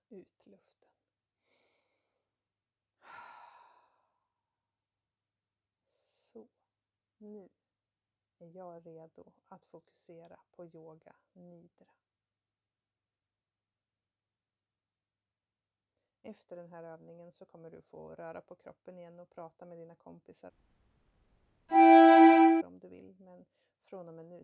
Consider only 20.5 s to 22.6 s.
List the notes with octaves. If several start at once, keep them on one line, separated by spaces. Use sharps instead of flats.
E4 G5